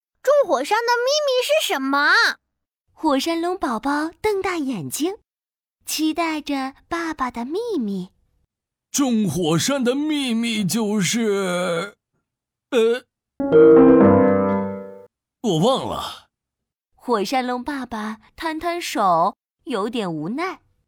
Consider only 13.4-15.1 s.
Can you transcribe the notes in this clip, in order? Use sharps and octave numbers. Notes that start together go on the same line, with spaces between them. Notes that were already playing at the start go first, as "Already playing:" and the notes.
Already playing: C#4
E3 A#4
C4
B4
G2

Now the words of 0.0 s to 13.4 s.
种火山的秘密是什么？火山龙宝宝瞪大眼睛，期待着爸爸的秘密。种火山的秘密就是……呃，